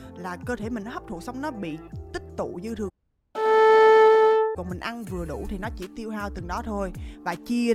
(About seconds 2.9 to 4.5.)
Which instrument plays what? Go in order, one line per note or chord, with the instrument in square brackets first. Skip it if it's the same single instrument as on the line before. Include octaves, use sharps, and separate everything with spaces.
[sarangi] A4